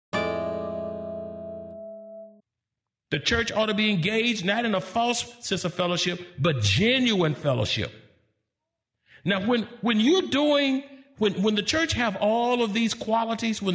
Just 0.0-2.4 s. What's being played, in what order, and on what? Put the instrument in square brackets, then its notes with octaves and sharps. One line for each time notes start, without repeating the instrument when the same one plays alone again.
[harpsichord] F2 A2 [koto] G#3 D5 [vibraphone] E5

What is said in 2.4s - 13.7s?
The church ought to be engaged not in a false sense of fellowship, but genuine fellowship. Now, when, when you're doing, when, when the church have all of these qualities, when